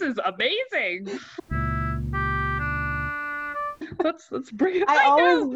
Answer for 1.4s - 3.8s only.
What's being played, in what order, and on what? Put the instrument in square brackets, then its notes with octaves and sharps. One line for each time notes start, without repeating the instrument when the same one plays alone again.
[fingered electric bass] C#2 A#2 [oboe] E4
[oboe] G4
D4
D5